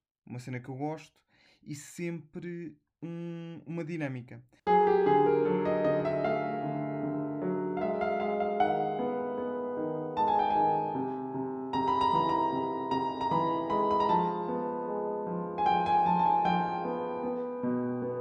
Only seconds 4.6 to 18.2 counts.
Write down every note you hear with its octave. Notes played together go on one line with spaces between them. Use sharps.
F#3 G#4
G4
D3 G#4
A#4
F#3 A4
D#5
D3 D#5
D#5
E5
A3 F5
D3
D3
F#3
F5
G#3 E5
F5
G#3 F5
F5
D#3 F#5
B3
B3
D#3
G#3 A5
G#5
G5
G#5
D#3
C3
C3
C3 A#5
B5
A#5
E3 B5
A#5
C3
C3 A#5
A#5
E3 B5
G#3 B5
B5
A#5
F3 A5
B3
G#3
F3
G#5
F3 G5
G#5
F3 A5
A5
G#5
F3 G5
B3
B3
B2
B3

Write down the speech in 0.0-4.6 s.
uma cena que eu gosto e sempre um, uma dinâmica.